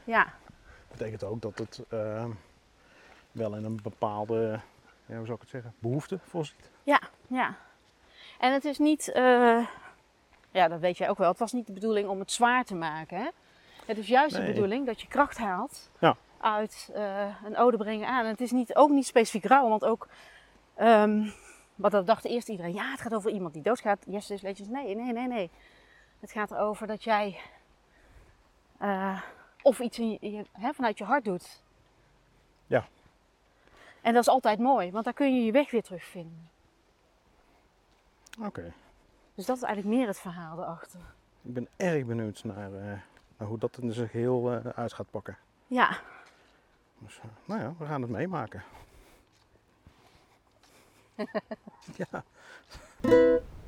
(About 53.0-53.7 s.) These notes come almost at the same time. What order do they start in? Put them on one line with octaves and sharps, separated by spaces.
C4 E4 B4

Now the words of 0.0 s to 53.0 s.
Ja, betekent ook dat het ehm, wel in een bepaalde, ja, hoe zou ik het zeggen, behoefte voorziet. ja, ja. En het is niet, eh, ja dat weet jij ook wel, het was niet de bedoeling om het zwaar te maken. Hè? Het is juist Nee. de bedoeling dat je kracht haalt Ja. uit eh, een ode brengen aan. En het is niet, ook niet specifiek rouw, want ook, ehm wat dat dacht eerst iedereen, ja het gaat over iemand die doodgaat. Yesterday's Legends, nee, nee, nee, nee. Het gaat erover dat jij eh, of iets in je, je- hè, vanuit je hart doet. Ja. En dat is altijd mooi, want daar kun je je weg weer terugvinden. Oké, Dus dat is eigenlijk meer het verhaal erachter. ik ben erg benieuwd naar, eh, naar hoe dat in zijn geheel eh, uit gaat pakken. Ja, Dus, eh, nou ja, we gaan het meemaken. ja,